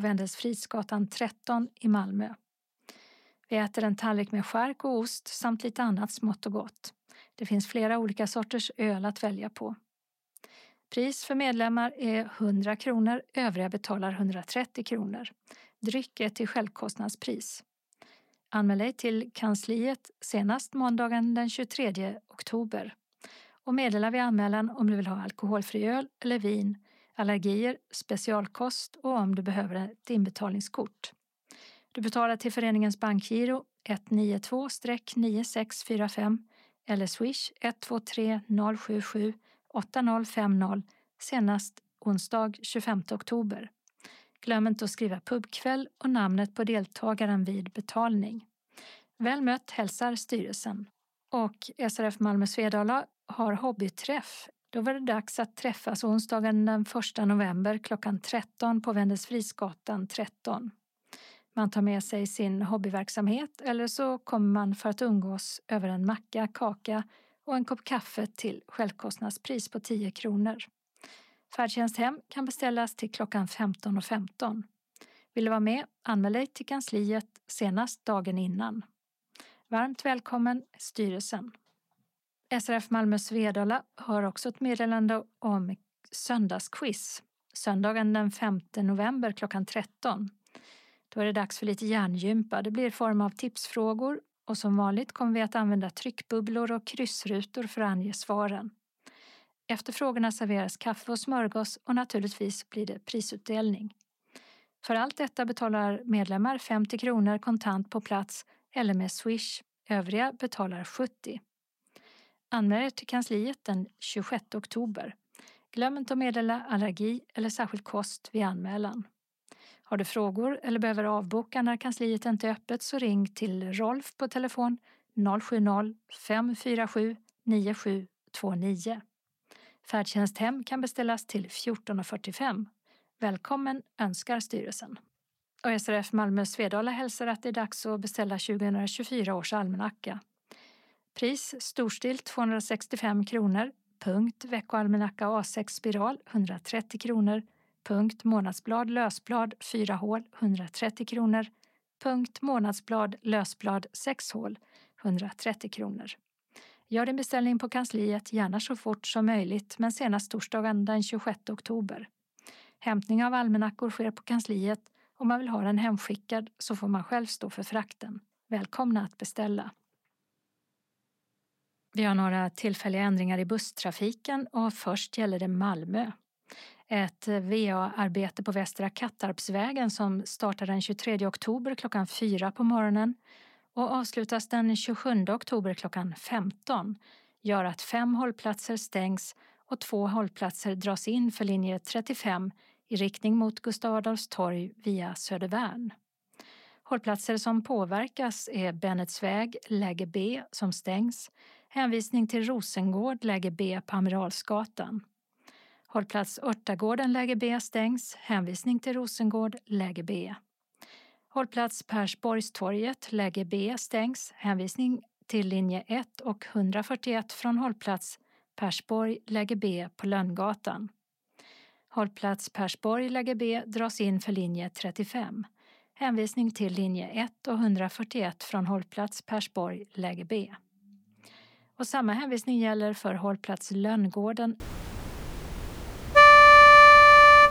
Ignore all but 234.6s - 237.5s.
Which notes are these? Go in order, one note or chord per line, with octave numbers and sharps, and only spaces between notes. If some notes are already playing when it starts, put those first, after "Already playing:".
D5